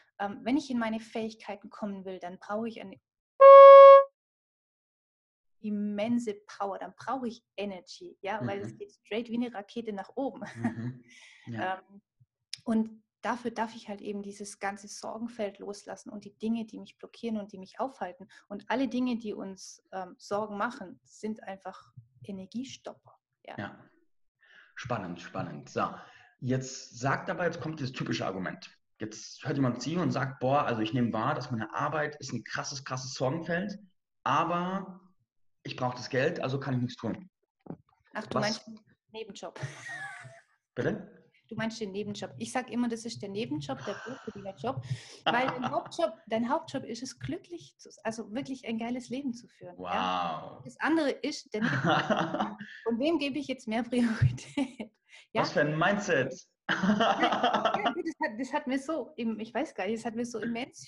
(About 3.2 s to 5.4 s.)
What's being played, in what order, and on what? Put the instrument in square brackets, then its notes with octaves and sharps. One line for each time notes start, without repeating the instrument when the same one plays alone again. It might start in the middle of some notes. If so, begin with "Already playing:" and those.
[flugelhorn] C#5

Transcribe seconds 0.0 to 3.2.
Ähm, wenn ich in meine Fähigkeiten kommen will, dann brauche ich eine